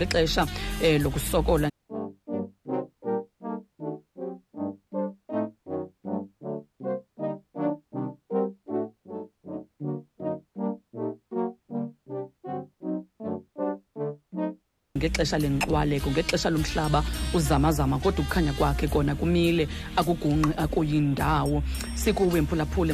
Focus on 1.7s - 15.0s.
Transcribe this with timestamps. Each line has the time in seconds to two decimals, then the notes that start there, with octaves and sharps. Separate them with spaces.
1.91 G2 D3 A3
2.28 G2 F#3 A#3 D4
2.66 C3 D#3 F#3 C4
3.03 A#2 G3 D4 G4 A#4
3.42 G3 A#3 D#4 A4
3.78 D#3 A3 D4 F#4 A4
4.17 F#3 C4 G4
4.55 G2 D#3 A3 D4
4.92 G3 D4 A4 C5
5.29 A2 A3 C4 D#4
5.67 F#2 D#3 F#3
6.05 G2 F#3 A3
6.42 D3 F#3 A3
6.81 C3 G3 A#3 F#4 C5
7.18 D3 G3 A#3 D#4
7.55 D#3 F#3 A#3 D4
7.93 C3 D#3 G3 D4
8.31 G3 C4 F#4 A#4
8.68 A2 A3 D4 F#4
9.06 G2 F#3 A3 D#4 A4
9.44 F#2 D3 F#3 A3 D#4
9.81 D3 F#3 A#3 F#4
10.19 F#2 D3 F#3 A#3 D#4
10.56 G3 A#3 D4
10.94 A#2 A3 D#4 G4
11.32 F#3 A#3 F#4
11.70 D3 G3 A#3
12.07 C3 G3 D4 G4
12.45 G2 D3 F#3 C4 F#4
12.82 F#3 C4 D#4
13.20 F#2 D3 A3
13.58 G3 D4 F#4 C5
13.96 D3 A3 D4
14.33 F#3 A3 C4 D#4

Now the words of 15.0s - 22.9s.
ngexesha lenkxwaleko ngexesha lomhlaba uzamazama kodwa ukukhanya kwakhe kona kumile akugunqi akuyindawo. Sikuwe mphulaphule